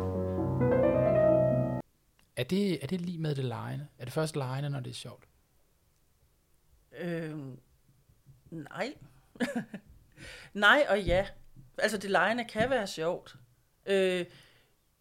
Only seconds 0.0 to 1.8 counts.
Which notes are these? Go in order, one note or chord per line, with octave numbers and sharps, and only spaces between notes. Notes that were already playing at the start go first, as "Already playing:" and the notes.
Already playing: F#2
F#3
C2
B2 B4
C5
C2 D5
D#5
F#3 E5
D#5
C2 E5
B2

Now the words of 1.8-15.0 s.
Er det, er det lige med det lejende? Er det først lejende, når det er sjovt? Øh, nej. nej og ja. Altså det lejende kan være sjovt. Øh,